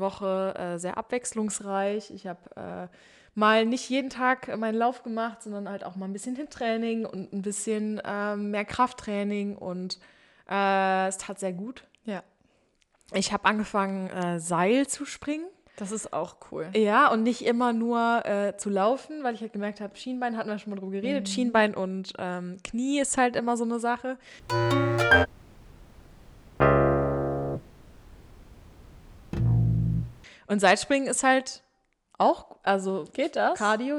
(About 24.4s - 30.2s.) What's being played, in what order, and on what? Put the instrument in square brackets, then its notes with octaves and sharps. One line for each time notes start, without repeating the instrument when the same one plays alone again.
[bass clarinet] A#2 [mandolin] B4
[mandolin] C#4
A#4 D5 F5
[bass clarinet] F2 [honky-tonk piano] G6
[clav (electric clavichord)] C#2 F4 G4 D#5 E5
[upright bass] A#1 E3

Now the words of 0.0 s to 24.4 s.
Woche äh, sehr abwechslungsreich. Ich habe äh, mal nicht jeden Tag meinen Lauf gemacht, sondern halt auch mal ein bisschen Training und ein bisschen ähm, mehr Krafttraining und äh, es tat sehr gut. Ja, Ich habe angefangen, äh, Seil zu springen. das ist auch cool. Ja, und nicht immer nur äh, zu laufen, weil ich halt gemerkt habe, Schienbein hatten wir schon mal drüber geredet. Schienbein und ähm, Knie ist halt immer so eine Sache.